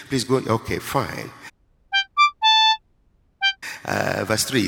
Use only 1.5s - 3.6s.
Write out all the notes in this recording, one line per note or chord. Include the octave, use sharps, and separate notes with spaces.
G5
D6
A5
G5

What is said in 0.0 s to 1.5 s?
Please go. Okay, fine.